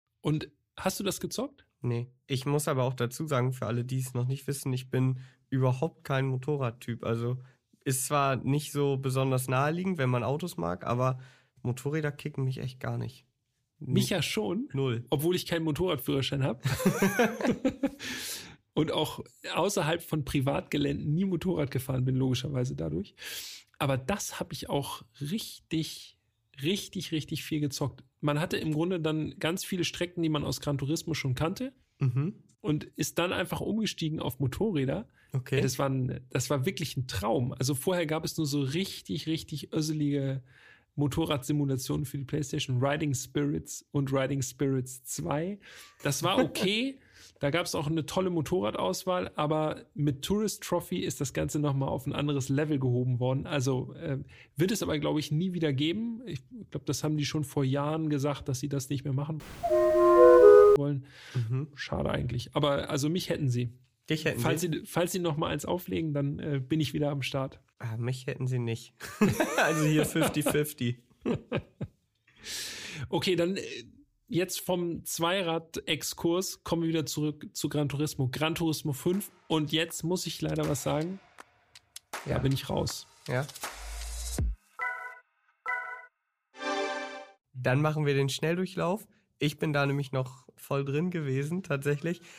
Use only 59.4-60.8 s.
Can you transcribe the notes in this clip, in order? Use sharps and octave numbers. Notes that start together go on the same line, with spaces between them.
F5
F4 D#5
F4
B4
G#4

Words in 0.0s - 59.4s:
Und hast du das gezockt? Nee. Ich muss aber auch dazu sagen, für alle, die es noch nicht wissen, ich bin überhaupt kein Motorradtyp. Also ist zwar nicht so besonders naheliegend, wenn man Autos mag, aber Motorräder kicken mich echt gar nicht. Mich ja schon, Null. obwohl ich keinen Motorradführerschein habe. und auch außerhalb von Privatgeländen nie Motorrad gefahren bin, logischerweise dadurch. Aber das habe ich auch richtig, richtig, richtig viel gezockt. Man hatte im Grunde dann ganz viele Strecken, die man aus Gran Turismo schon kannte Mhm. und ist dann einfach umgestiegen auf Motorräder. Okay. Das, war ein, das war wirklich ein Traum. Also vorher gab es nur so richtig, richtig öselige Motorradsimulationen für die PlayStation, Riding Spirits und Riding Spirits 2. Das war okay. da gab es auch eine tolle Motorradauswahl, aber mit Tourist Trophy ist das Ganze nochmal auf ein anderes Level gehoben worden. Also äh, wird es aber, glaube ich, nie wieder geben. Ich glaube, das haben die schon vor Jahren gesagt, dass sie das nicht mehr machen